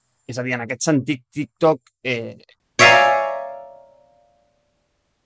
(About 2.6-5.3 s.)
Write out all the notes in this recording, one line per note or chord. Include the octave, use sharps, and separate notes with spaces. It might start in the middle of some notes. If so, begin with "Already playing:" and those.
C#5 D5 E5 F5 G#5 A#5